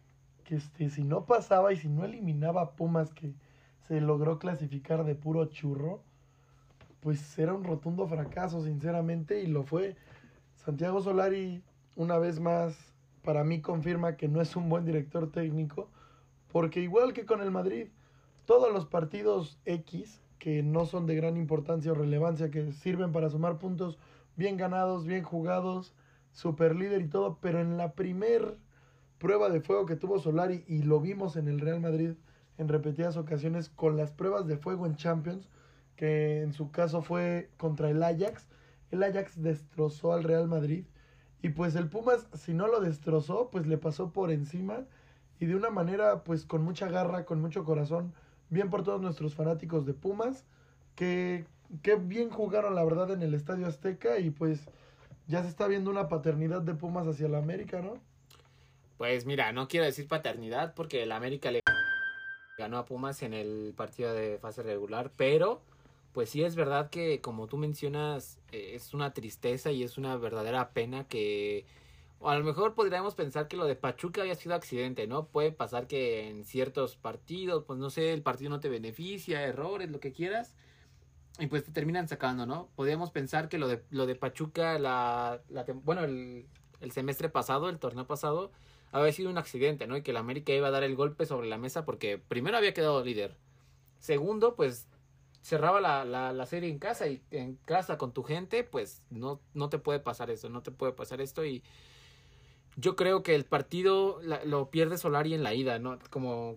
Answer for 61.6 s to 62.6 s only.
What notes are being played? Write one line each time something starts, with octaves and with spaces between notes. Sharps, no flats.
G6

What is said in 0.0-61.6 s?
que este, si no pasaba y si no eliminaba a Pumas que se logró clasificar de puro churro, pues era un rotundo fracaso, sinceramente, y lo fue. Santiago Solari, una vez más, para mí confirma que no es un buen director técnico, porque igual que con el Madrid, todos los partidos X, que no son de gran importancia o relevancia, que sirven para sumar puntos bien ganados, bien jugados, super líder y todo, pero en la primer prueba de fuego que tuvo Solari, y lo vimos en el Real Madrid en repetidas ocasiones con las pruebas de fuego en Champions, que en su caso fue contra el Ajax, el Ajax destrozó al Real Madrid y pues el Pumas si no lo destrozó pues le pasó por encima y de una manera pues con mucha garra, con mucho corazón, bien por todos nuestros fanáticos de Pumas que, que bien jugaron la verdad en el Estadio Azteca y pues ya se está viendo una paternidad de Pumas hacia la América, ¿no? pues mira no quiero decir paternidad porque el América le